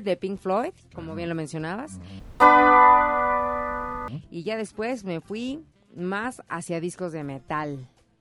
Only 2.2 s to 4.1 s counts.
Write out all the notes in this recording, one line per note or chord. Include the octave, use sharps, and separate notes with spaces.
B3 D4 B4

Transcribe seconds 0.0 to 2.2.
de Pink Floyd, como bien lo mencionabas.